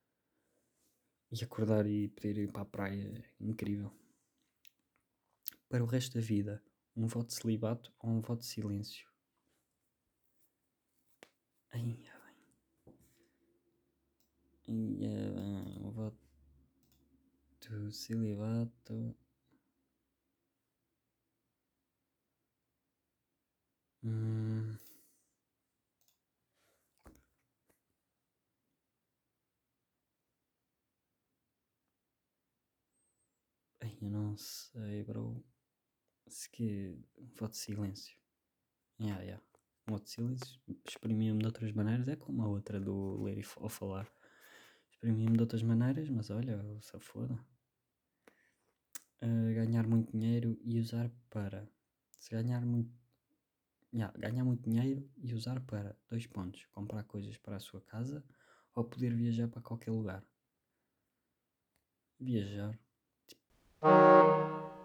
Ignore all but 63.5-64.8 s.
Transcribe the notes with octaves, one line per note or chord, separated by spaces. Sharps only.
D#3 F#3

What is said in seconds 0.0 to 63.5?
E acordar e poder ir para a praia incrível. Para o resto da vida, um voto de celibato ou um voto de silêncio? Bem. Ainha bem. Um voto de celibato. Hum. Ai, eu não sei, bro. Que. Voto de silêncio. Yeah, yeah. Voto de silêncio. Exprimia-me de outras maneiras. É como a outra do ler e ou falar. Exprimia-me de outras maneiras, mas olha, se foda. Uh, ganhar muito dinheiro e usar para. Se ganhar muito. Yeah, ganhar muito dinheiro e usar para. Dois pontos. Comprar coisas para a sua casa ou poder viajar para qualquer lugar. Viajar